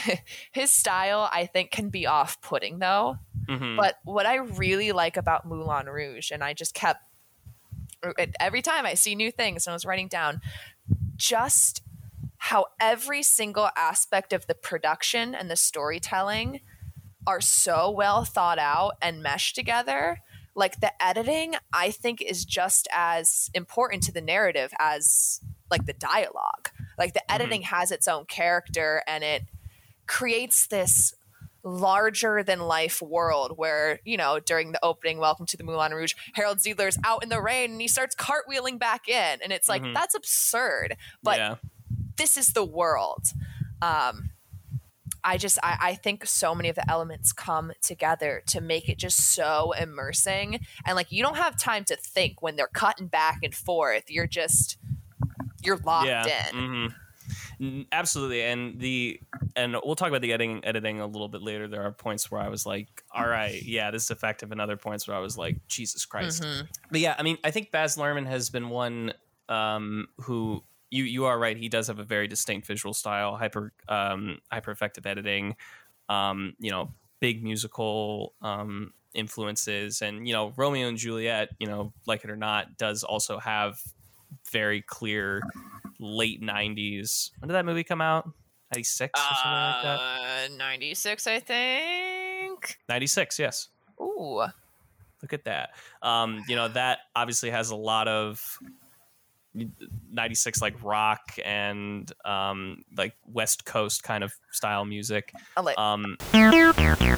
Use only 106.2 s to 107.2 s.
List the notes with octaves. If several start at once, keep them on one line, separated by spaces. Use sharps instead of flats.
A3
E4
D#2
B1